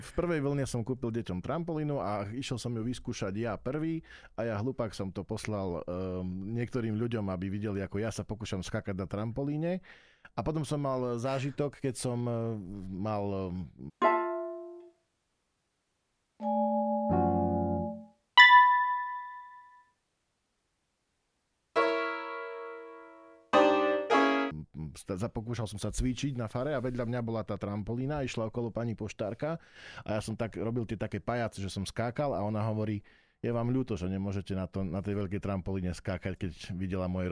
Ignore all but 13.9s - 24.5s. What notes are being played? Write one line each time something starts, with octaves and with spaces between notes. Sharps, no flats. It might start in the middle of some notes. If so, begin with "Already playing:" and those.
F4 E5 A5
A3 D5 G#5
F#2 F3 F#4
B5 A6
E4 A#4 C#5
G#2 D4 G4 C5 D5 D#6
A#3 C#4 E4 F4 G#4 A#4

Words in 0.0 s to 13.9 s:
V prvej vlne som kúpil deťom trampolínu a išiel som ju vyskúšať ja prvý a ja hlupák som to poslal um, niektorým ľuďom, aby videli, ako ja sa pokúšam skákať na trampolíne. A potom som mal zážitok, keď som e, mal,